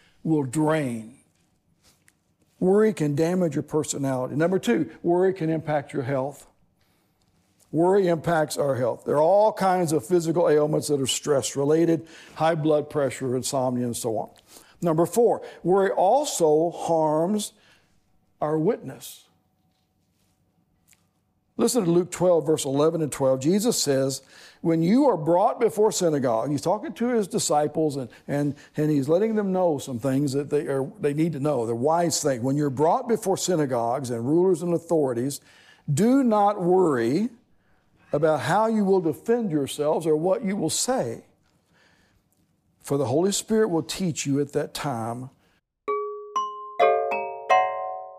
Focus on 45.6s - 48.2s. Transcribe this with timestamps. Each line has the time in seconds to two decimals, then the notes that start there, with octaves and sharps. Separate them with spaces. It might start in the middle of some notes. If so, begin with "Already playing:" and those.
45.88 G#4
46.36 C6
46.80 G4 A4 C#5 D#5 F5
47.11 G#5 A#5
47.49 C#5 D5 E5 F#5 A#5 C6